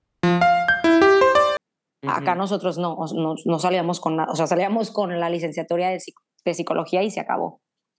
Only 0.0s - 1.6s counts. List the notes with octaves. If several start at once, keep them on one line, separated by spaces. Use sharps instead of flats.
F3
F5
G6
E4
G4
C5
D5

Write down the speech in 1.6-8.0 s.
Acá Ujú. nosotros no, no, no salíamos con nada, o sea, salíamos con la licenciatura de, de psicología y se acabó.